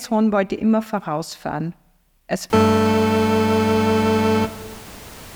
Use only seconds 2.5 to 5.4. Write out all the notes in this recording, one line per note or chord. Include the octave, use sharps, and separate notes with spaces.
G2 A3 A4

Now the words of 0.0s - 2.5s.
Sohn wollte immer vorausfahren. Es